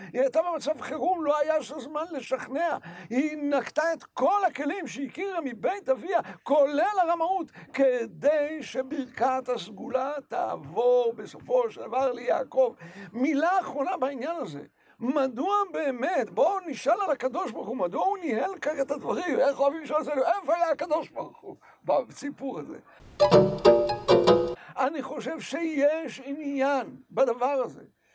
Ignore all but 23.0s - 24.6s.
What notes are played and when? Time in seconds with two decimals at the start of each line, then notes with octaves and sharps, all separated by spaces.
23.20 D5 G#5 B5
23.32 C2 D#3 E4 F#4 A4 D5
23.65 A#3 D4 F4 G4 G#4
23.89 G#5
24.09 A3 C4 F4 G4 B4 C#5
24.27 G#3 E4 F4 G#4 B4 C5